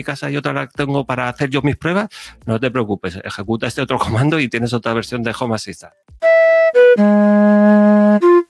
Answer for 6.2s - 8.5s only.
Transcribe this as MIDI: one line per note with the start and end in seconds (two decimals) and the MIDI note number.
6.23 6.69 76
6.75 6.93 71
6.97 8.16 56
8.22 8.38 65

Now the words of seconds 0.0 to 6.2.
casa y otra la tengo para hacer yo mis pruebas, no te preocupes, ejecuta este otro comando y tienes otra versión de Home Assistant.